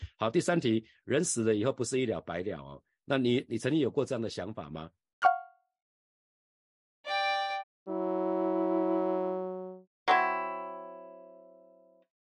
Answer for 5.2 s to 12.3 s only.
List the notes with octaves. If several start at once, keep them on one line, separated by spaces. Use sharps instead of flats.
F5 F#5 C#6 F6 F#6
D5 G5
F#3 E4
F#3 C4 E4